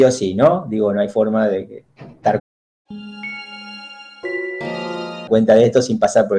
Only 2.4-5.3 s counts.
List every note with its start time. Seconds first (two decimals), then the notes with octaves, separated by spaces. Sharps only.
2.90 G#3 G#5 F6
3.23 C#7
4.23 F4 F#4 B4 C#5 B6
4.61 F3 G#3 A#3 D#5 D#6 F6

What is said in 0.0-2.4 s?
o sí, ¿no? Digo, no hay forma de dar